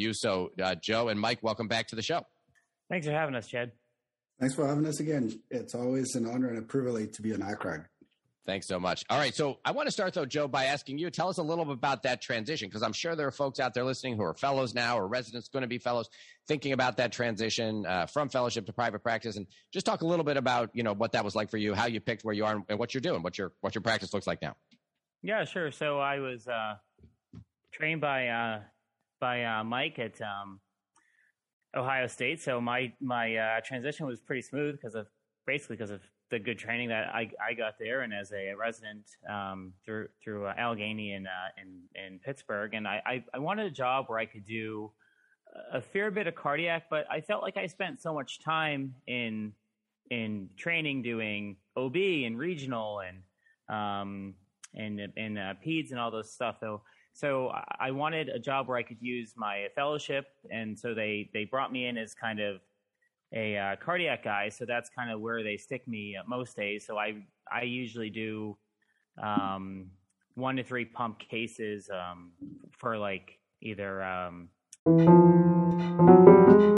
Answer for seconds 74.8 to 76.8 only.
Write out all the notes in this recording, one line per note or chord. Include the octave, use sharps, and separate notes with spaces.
E3
F3
F3
F#3
G3
G#3